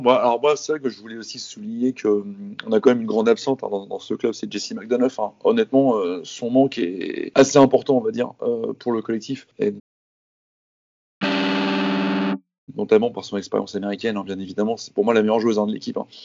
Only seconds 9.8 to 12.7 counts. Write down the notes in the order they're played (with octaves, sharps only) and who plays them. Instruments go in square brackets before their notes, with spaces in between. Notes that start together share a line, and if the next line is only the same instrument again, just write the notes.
[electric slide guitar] G3 C#4 D4 G4